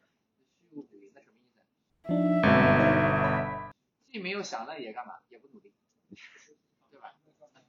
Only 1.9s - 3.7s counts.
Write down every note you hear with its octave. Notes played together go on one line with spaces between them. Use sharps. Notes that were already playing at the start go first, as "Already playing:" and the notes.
F3 D4 D#4 E5
G1 F#2 B2 G#3 C4
D#4 C5 C#5
C#5 B5 B6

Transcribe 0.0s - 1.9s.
虚无主义，那什么意思？